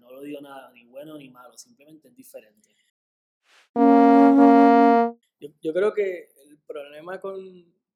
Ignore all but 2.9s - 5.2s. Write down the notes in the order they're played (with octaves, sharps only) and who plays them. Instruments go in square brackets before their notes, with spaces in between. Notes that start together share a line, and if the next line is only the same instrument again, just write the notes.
[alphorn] A#3 [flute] C#4
[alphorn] A#3